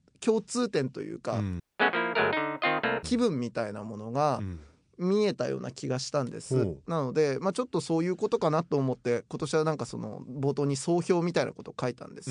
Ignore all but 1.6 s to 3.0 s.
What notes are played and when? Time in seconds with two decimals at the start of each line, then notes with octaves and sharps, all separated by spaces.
1.80 F#3 G#3 A3 B3 C#4 F#4
1.93 F3 A#3 E4
2.15 G1 F#3 G#3 A3 A#4
2.33 D3 D#4
2.62 D#3 C4 F4 D#5
2.83 C2 A3 A#3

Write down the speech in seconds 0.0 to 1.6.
共通点というか、うん。